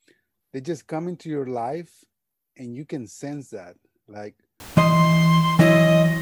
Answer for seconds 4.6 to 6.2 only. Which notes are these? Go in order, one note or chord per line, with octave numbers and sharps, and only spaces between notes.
E3 D#5 C6
E3 F#3 E4 D#5